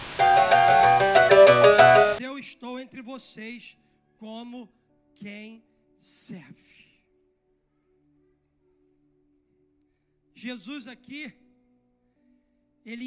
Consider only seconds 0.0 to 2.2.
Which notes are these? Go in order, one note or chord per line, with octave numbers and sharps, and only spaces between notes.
B2 F5 G5
F#3 A3
B2 F5 G5
F#3 A3
B2
G3
B2 E5 F#5
G3 D5 E5
B2 D5 E5
G#3
B2 E5 F#5
G#3